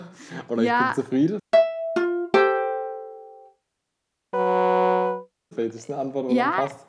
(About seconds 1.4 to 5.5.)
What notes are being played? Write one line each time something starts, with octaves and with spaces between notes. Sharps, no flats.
E5
F4
G4 A4 C5 G5
F#3 B4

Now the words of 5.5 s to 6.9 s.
Vielleicht ist eine Antwort, oder ja, passt.